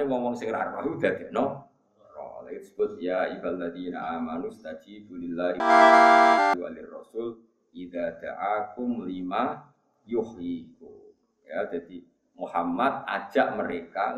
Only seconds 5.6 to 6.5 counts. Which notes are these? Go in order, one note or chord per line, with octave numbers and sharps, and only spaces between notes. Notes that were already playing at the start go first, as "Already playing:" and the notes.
Already playing: A#3 E4 G4
F5
E5
F5
D4 G4